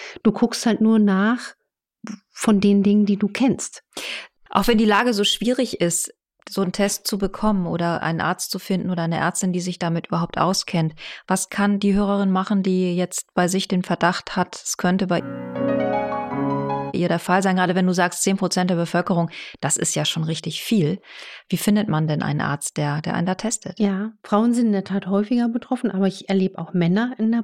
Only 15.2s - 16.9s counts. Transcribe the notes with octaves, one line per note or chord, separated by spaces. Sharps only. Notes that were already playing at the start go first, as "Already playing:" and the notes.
Already playing: B2 F#3 C#4
B2 G#3 C#4 C#5
D#5
F#5
G#5
C#6
C#3 G#3 C#4 B5
B5
G#5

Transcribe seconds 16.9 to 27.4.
ihr der Fall sein? Gerade wenn du sagst, zehn Prozent der Bevölkerung, das ist ja schon richtig viel. Wie findet man denn einen Arzt, der, der einen da testet? Ja, Frauen sind in der Tat häufiger betroffen, aber ich erlebe auch Männer in der